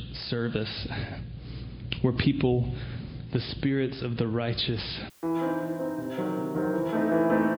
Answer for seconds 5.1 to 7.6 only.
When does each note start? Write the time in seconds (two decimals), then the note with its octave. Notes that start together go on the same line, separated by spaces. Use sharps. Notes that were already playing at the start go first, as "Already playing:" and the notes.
5.23 E3
5.41 C4 D#4
5.61 E3
5.79 C4 D#4
5.98 C3
6.17 D#3 F#3 C4
6.36 C3
6.55 D#3 F#3 C4
6.73 E3
6.92 A3 C4 D#4 A4
7.11 E3
7.30 A3 C4 D#4 A4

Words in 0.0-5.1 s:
service where people the spirits of the righteous